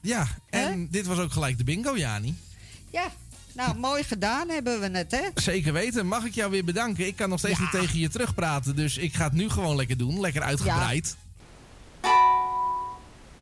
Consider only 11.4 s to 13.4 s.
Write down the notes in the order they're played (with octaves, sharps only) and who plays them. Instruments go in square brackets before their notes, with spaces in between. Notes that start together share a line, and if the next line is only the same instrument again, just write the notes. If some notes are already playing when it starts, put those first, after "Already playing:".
[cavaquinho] F#4 A5 B5 D6